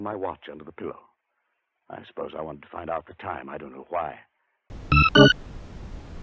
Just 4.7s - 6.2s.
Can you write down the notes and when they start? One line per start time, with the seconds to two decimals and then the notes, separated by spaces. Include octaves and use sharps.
4.92 D2 E6
5.15 C#3 G#3 D4 F#6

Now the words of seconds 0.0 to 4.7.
my watch under the pillow. I suppose I wanted to find out the time. I don't know why.